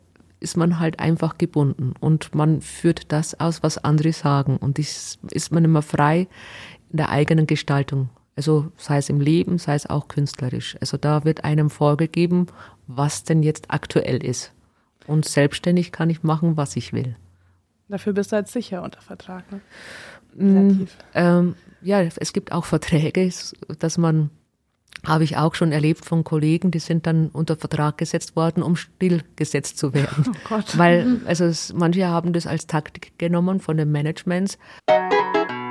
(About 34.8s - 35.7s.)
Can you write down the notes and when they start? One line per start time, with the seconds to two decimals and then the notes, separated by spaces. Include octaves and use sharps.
34.88 F#3 D#5 F#5
35.11 G#4 B4
35.19 F#3
35.34 E4 G#4
35.49 B2